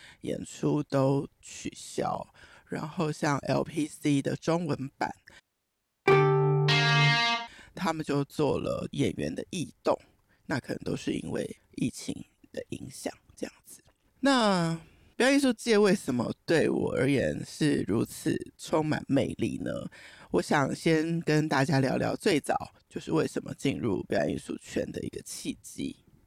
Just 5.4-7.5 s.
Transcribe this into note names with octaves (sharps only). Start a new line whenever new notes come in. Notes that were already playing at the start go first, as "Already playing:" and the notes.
D3 G4 A4
A#3